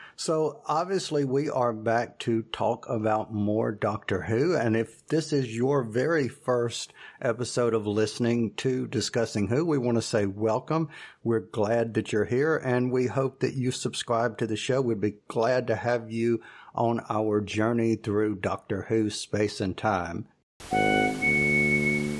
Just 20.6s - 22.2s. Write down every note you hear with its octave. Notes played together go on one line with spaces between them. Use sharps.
G#1 F#5
D2 C#7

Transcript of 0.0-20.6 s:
So obviously we are back to talk about more Doctor Who. And if this is your very first episode of listening to Discussing Who, we want to say welcome. We're glad that you're here and we hope that you subscribe to the show. We'd be glad to have you on our journey through Doctor Who space and time.